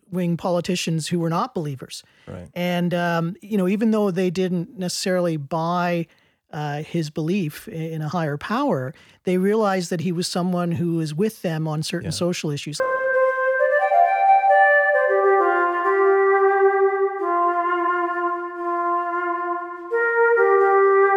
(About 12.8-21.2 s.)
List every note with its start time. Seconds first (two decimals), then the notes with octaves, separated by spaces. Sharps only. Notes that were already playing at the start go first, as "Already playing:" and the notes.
Already playing: C5
13.13 C5
13.59 D5
13.70 D5
13.80 G5
13.92 F5
14.04 G5
14.26 G5
14.49 D5
14.93 C5
15.08 G4
15.23 G4
15.39 F4
15.84 G4
17.19 F4
18.56 F4
19.91 A#4
20.36 G4
20.59 G4